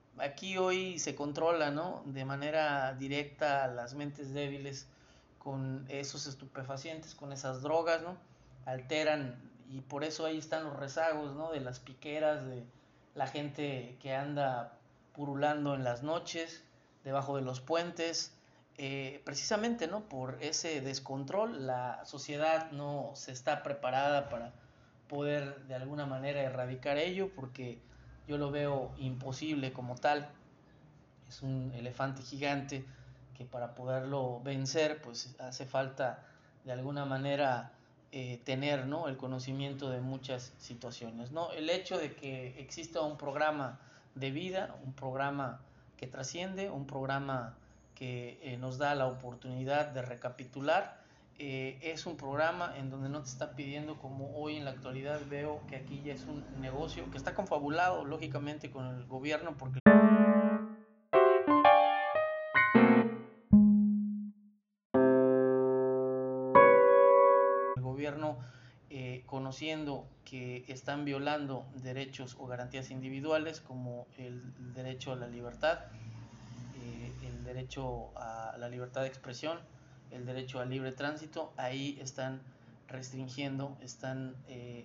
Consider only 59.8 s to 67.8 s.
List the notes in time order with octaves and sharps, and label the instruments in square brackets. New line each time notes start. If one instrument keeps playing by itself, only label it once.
[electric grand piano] G#3 A3 D5 A6
F#4 G4 C5 E5
D4 C6
D5 F5 G5 G#5 C#6
D#5
C6 F#6 A#6 C7 C#7
B2 A3 A#3 C4
[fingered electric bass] G#3
[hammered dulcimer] C3
B4 C#5